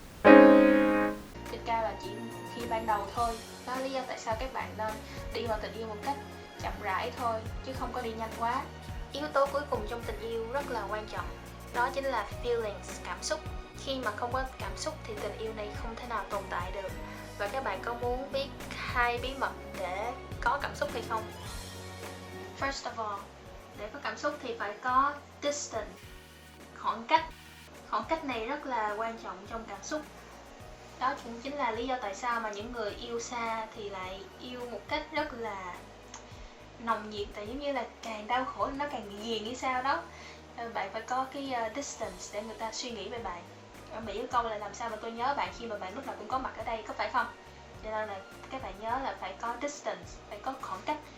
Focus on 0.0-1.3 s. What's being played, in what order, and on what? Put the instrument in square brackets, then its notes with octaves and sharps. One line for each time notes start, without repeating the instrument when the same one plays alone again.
[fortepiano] G#3 C4 C#4 D#4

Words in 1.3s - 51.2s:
Trên cao là chỉ khi ban đầu thôi. Đó là lý do tại sao các bạn nên đi vào tình yêu một cách chậm rãi thôi, chứ không có đi nhanh quá. Yếu tố cuối cùng trong tình yêu rất là quan trọng. Đó chính là feelings, cảm xúc. Khi mà không có cảm xúc thì tình yêu này không thể nào tồn tại được. Và các bạn có muốn biết hai bí mật để có cảm xúc hay không? First of all, để có cảm xúc thì phải có distance khoảng cách khoảng cách này rất là quan trọng trong cảm xúc. Đó cũng chính là lý do tại sao mà những người yêu xa thì lại yêu một cách rất là nồng nhiệt, tại giống như là càng đau khổ nó càng ghiền như sao đó. Ờ, bạn phải có cái ờ, distance để người ta suy nghĩ về bạn. Ở Mỹ có câu là làm sao mà tôi nhớ bạn khi mà bạn lúc nào cũng có mặt ở đây, có phải không? Cho nên là các bạn nhớ là phải có distance, phải có khoảng cách